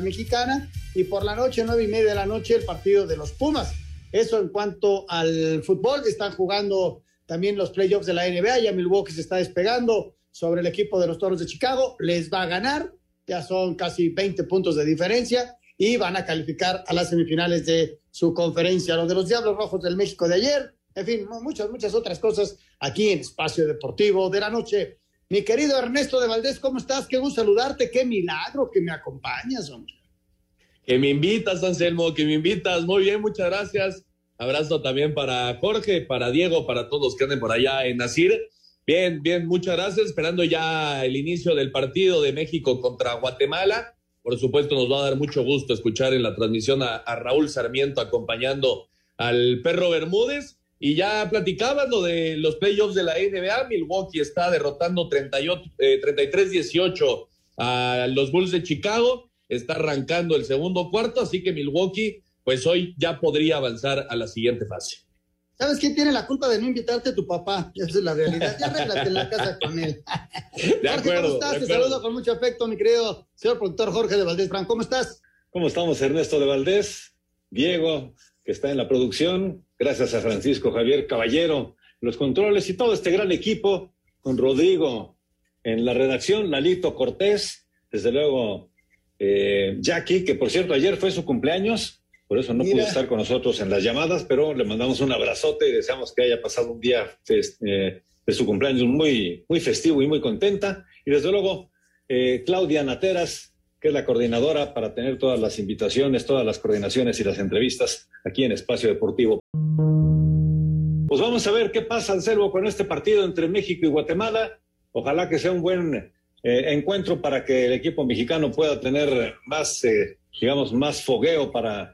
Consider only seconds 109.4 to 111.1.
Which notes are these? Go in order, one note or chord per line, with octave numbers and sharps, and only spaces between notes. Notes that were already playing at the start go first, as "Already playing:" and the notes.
D#3
D#3
E2